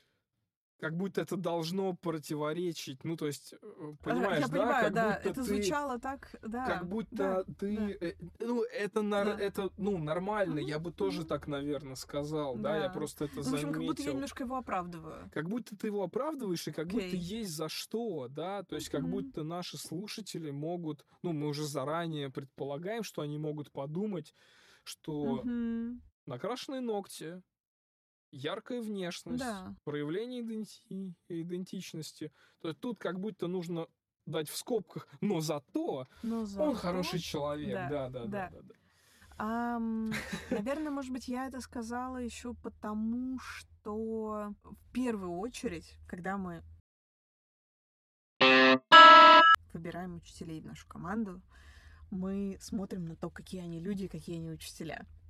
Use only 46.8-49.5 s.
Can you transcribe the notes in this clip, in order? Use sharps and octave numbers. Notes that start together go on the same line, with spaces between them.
C3
D#4 E4 E6 G#6 F#7